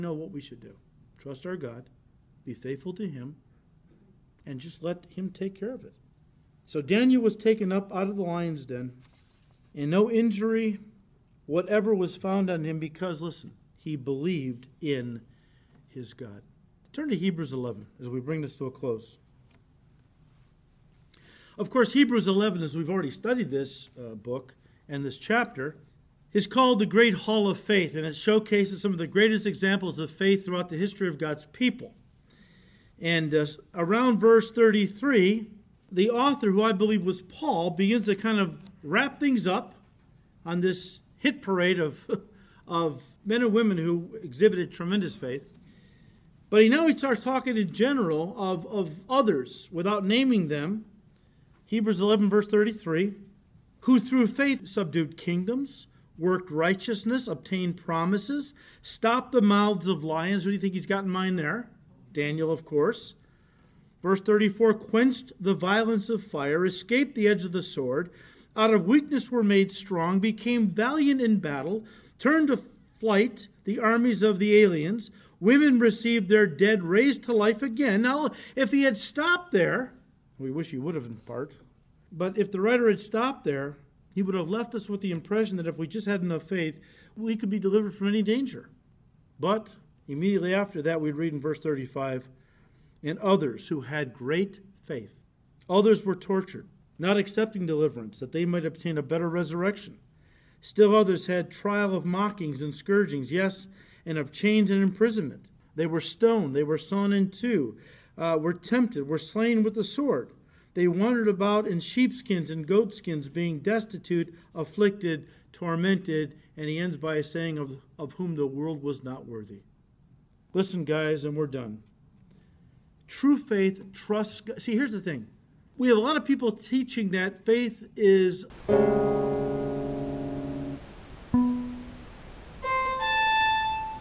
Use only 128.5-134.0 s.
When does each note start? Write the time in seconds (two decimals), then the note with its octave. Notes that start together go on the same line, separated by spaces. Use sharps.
128.69 D2 C#3 G3 G#3
131.34 B3
132.63 C5
133.00 A5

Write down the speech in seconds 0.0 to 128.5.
know what we should do. Trust our God, be faithful to Him, and just let Him take care of it. So Daniel was taken up out of the lion's den, and no injury whatever was found on him because, listen, he believed in his God. Turn to Hebrews 11 as we bring this to a close. Of course, Hebrews 11, as we've already studied this uh, book and this chapter, is called the Great Hall of Faith, and it showcases some of the greatest examples of faith throughout the history of God's people. And uh, around verse 33, the author, who I believe was Paul, begins to kind of wrap things up on this hit parade of, of men and women who exhibited tremendous faith. But he now he starts talking in general of, of others without naming them. Hebrews 11, verse 33 who through faith subdued kingdoms, worked righteousness, obtained promises, stopped the mouths of lions. Who do you think he's got in mind there? Daniel, of course. Verse 34 quenched the violence of fire, escaped the edge of the sword, out of weakness were made strong, became valiant in battle, turned to flight the armies of the aliens. Women received their dead raised to life again. Now, if he had stopped there, we wish he would have in part, but if the writer had stopped there, he would have left us with the impression that if we just had enough faith, we could be delivered from any danger. But immediately after that, we read in verse 35 and others who had great faith. Others were tortured, not accepting deliverance, that they might obtain a better resurrection. Still others had trial of mockings and scourgings, yes, and of chains and imprisonment. They were stoned, they were sawn in two, uh, were tempted, were slain with the sword. They wandered about in sheepskins and goatskins, being destitute, afflicted, tormented, and he ends by saying, of, of whom the world was not worthy. Listen, guys, and we're done. True faith trusts. See, here's the thing we have a lot of people teaching that faith is